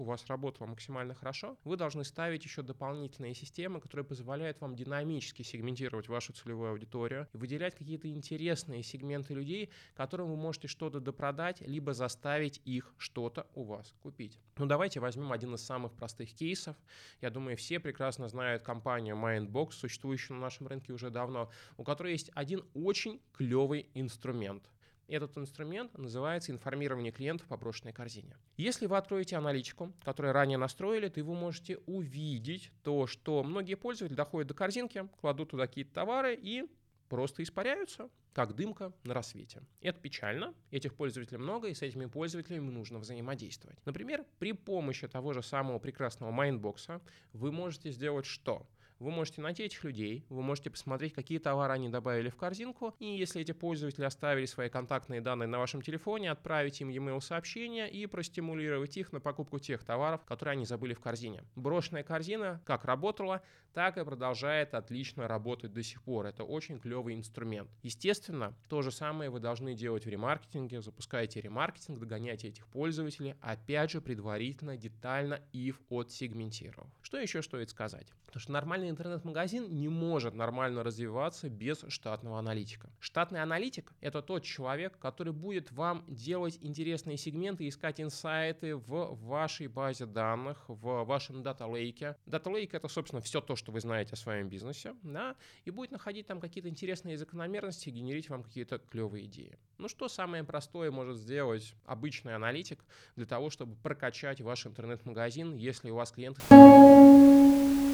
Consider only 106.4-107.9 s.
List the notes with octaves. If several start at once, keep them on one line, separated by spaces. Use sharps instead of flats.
C#4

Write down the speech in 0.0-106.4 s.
у вас работала максимально хорошо, вы должны ставить еще дополнительные системы, которые позволяют вам динамически сегментировать вашу целевую аудиторию и выделять какие-то интересные сегменты людей, которым вы можете что-то допродать, либо заставить их что-то у вас купить. Ну давайте возьмем один из самых простых кейсов. Я думаю, все прекрасно знают компанию Mindbox, существующую на нашем рынке уже давно, у которой есть один очень клевый инструмент. Этот инструмент называется информирование клиентов по брошенной корзине. Если вы откроете аналитику, которую ранее настроили, то вы можете увидеть то, что многие пользователи доходят до корзинки, кладут туда какие-то товары и просто испаряются, как дымка на рассвете. Это печально, этих пользователей много, и с этими пользователями нужно взаимодействовать. Например, при помощи того же самого прекрасного Mindbox а вы можете сделать что? Вы можете найти этих людей, вы можете посмотреть, какие товары они добавили в корзинку, и если эти пользователи оставили свои контактные данные на вашем телефоне, отправить им e-mail сообщение и простимулировать их на покупку тех товаров, которые они забыли в корзине. Брошенная корзина как работала, так и продолжает отлично работать до сих пор. Это очень клевый инструмент. Естественно, то же самое вы должны делать в ремаркетинге. Запускаете ремаркетинг, догоняйте этих пользователей, опять же, предварительно, детально их отсегментировав. Что еще стоит сказать? Потому что нормальный нормальный интернет-магазин не может нормально развиваться без штатного аналитика. Штатный аналитик— это тот человек, который будет вам делать интересные сегменты, искать инсайты в вашей базе данных, в вашем дата-лейке. Дата-лейк— это, собственно, все то, что вы знаете о своем бизнесе, да, и будет находить там какие-то интересные закономерности, генерить вам какие-то клевые идеи. Ну что самое простое может сделать обычный аналитик для того, чтобы прокачать ваш интернет-магазин, если у вас клиенты